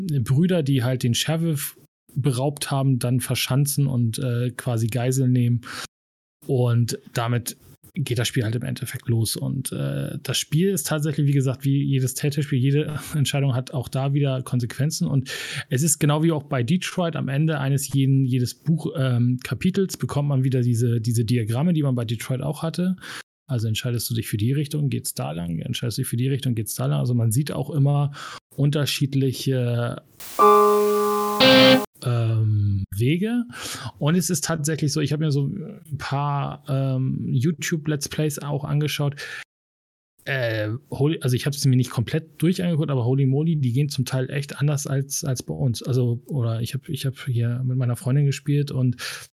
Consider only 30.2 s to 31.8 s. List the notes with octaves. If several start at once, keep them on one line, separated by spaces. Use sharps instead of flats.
G#3 D6
C2 C4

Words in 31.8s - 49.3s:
ähm, Wege. Und es ist tatsächlich so, ich habe mir so ein paar ähm, YouTube-Let's Plays auch angeschaut. Äh, also ich habe es mir nicht komplett durchangeguckt, aber Holy Moly, die gehen zum Teil echt anders als, als bei uns. Also, oder ich habe ich hab hier mit meiner Freundin gespielt und